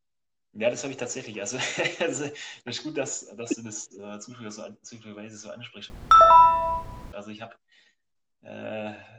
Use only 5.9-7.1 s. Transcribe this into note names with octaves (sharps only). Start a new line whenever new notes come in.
E6
E5
B5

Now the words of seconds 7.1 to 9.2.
Also ich habe, äh,